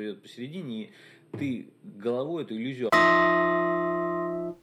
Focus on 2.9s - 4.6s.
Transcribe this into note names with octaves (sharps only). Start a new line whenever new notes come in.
F3 D#4 E5 C6 D#6 A#6